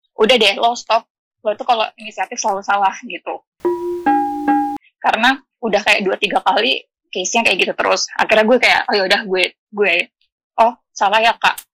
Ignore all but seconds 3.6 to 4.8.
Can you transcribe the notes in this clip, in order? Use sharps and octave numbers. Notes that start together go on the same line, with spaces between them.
F4
D4
D4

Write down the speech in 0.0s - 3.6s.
udah deh lo stop. Lo tuh kalau inisiatif selalu salah gitu.